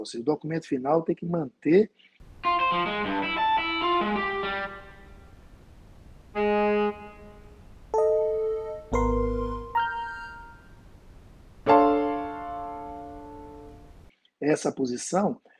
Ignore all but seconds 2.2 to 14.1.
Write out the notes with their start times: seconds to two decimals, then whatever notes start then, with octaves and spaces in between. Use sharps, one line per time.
2.45 F4
2.60 C5
2.72 F3
2.86 G#3
3.05 G2
3.23 E4
3.38 A5
3.58 E4
3.82 F4
4.01 G#3
4.16 G4
4.43 G3
6.35 G#3
7.94 A4 D#5
8.92 G#1 B3 A#4 B4 C6
9.75 A#5 F6 G6
11.66 D4 A4 C#5 F5 A5 C6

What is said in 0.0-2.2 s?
Ou seja, o documento final tem que manter